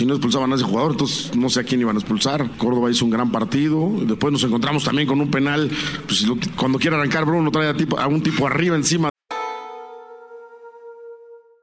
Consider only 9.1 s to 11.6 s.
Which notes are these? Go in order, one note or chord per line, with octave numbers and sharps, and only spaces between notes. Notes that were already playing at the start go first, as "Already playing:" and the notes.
B3 A4 A#4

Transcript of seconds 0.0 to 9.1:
no expulsaban a ese jugador, entonces no sé a quién iban a expulsar. Córdoba hizo un gran partido. Después nos encontramos también con un penal. Pues lo cuando quiere arrancar Bruno trae a, tipo, a un tipo arriba encima